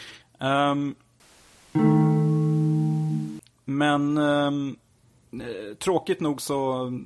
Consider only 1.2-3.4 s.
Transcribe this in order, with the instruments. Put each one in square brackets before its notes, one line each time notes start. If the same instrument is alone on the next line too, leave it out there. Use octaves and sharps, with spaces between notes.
[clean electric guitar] D#3 A3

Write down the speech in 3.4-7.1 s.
men eh, tråkigt nog så,